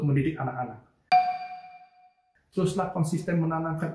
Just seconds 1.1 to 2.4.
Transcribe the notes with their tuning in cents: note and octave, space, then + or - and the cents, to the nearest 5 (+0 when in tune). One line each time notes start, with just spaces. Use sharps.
F#5 -25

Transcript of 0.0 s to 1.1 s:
mendidik anak-anak.